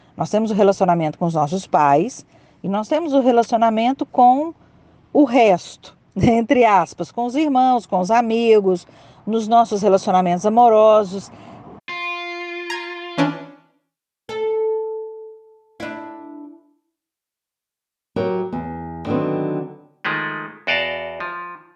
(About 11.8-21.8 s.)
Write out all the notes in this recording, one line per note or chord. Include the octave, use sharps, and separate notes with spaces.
F4
A#5 G#6
E3 C#4 D4
A4
D4 E4
F#3 E4 G4 A#4
E2
D3 D#3 F#3 B3 C4
D#3 F3 G#3 A3
E2 F#4 D5 D#5 F5 A5
F3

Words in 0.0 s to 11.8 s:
Nós temos o relacionamento com os nossos pais e nós temos o relacionamento com o resto. entre aspas, com os irmãos, com os amigos, nos nossos relacionamentos amorosos.